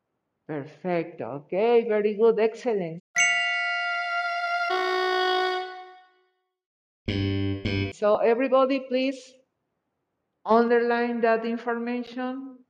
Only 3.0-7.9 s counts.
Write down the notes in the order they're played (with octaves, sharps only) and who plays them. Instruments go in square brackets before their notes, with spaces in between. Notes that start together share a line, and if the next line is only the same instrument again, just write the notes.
[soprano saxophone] F5 [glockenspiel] B6 C#7 F7
[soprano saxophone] F#4
[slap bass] G2
G2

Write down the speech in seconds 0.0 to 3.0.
Perfecto, ok, very good, excellent.